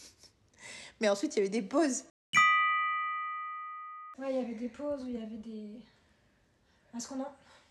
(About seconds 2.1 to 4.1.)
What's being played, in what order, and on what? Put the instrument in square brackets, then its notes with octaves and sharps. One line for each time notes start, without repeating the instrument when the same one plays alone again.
[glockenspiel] D#6 B6 D7 F#7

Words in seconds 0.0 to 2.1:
mais ensuite, il y avait des pauses.